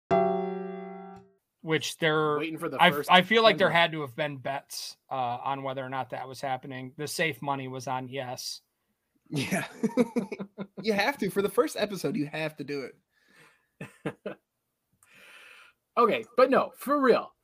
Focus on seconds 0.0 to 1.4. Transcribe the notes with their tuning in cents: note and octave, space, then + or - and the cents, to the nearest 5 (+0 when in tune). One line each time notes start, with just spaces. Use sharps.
F#3 +0 G4 +0 E5 +45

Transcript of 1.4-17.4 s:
which there Waiting for the I, first. I feel like there had to have been bets uh, on whether or not that was happening. The safe money was on yes. Yeah. you have to. For the first episode, you have to do it. Okay, but no, for real.